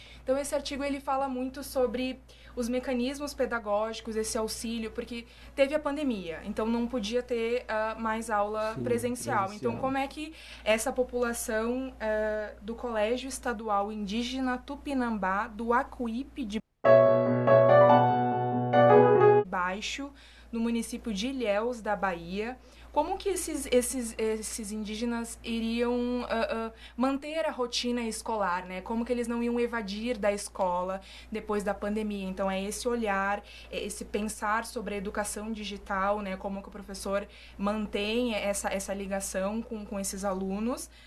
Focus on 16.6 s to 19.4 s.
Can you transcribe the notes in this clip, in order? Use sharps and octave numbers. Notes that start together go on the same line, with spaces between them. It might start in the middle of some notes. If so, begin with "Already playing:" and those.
B2 C#5 E5
B2
B2
B2 C#5 E5
B2 D5 F#5
B5
B2 F#5 A5
B2
B2
B2
B2 D5 F#5
B2 G#4 B4
G#4
B2 F#4
G#4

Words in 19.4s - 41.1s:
Baixo, no município de Ilhéus, da Bahia, como que esses, esses, esses indígenas iriam ah, ah, manter a rotina escolar, né? Como que eles não iam evadir da escola depois da pandemia? Então é esse olhar, é esse pensar sobre a educação digital, né? Como que o professor mantém essa, essa ligação com, com esses alunos,